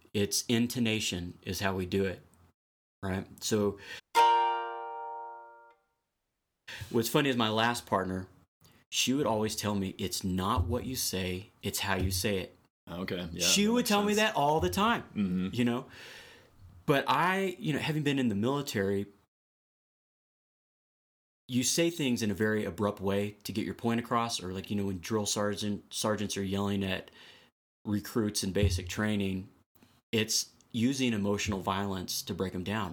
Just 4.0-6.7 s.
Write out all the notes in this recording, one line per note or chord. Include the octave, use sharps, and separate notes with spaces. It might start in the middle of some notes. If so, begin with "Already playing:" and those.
F4 A#4 D5 G5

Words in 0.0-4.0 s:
It's intonation is how we do it. Right? So